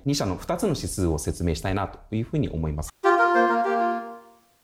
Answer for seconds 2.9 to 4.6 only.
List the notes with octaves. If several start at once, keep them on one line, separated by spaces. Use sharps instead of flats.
F4 G4
F4 A#4
A#3 C5
A#3 A#4
A#3 G4
F4